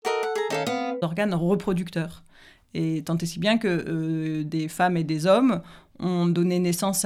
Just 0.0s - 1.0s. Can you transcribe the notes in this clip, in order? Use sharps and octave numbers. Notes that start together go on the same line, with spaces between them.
F#4 A4 A#4 D#5
F#5
G#4 A#5
D#3 C#4 D#4 A4 F5
B3 C4 F5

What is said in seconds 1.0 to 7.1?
organes reproducteurs. Et tant et si bien que des femmes et des hommes ont donné naissance